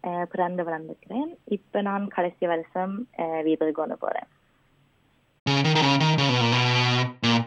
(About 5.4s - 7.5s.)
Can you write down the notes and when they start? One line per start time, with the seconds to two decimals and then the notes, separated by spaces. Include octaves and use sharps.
5.47 C#3
5.64 D#3
5.75 D#3
5.82 C#3
6.00 D#3
6.18 C#3
6.29 B2
6.41 A#2
6.52 B2
7.23 A#2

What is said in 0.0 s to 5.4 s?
பிறந்து வளர்ந்துக்கிறேன் இப்போ நான் கடைசி வருஷம் வீட்டுக்கு கொண்டு போகிறேன்